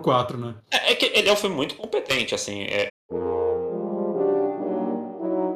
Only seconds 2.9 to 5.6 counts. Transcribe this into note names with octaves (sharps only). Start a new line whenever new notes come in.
F2 G#4 A#4
F3 G3 G#3
C#3 D4 F#4 G4
A#2 F#3 G3 A#3 D4 D#4
F#3 D#4 E4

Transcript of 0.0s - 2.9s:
4, né? É, é que ele é um filme muito competente, assim. É,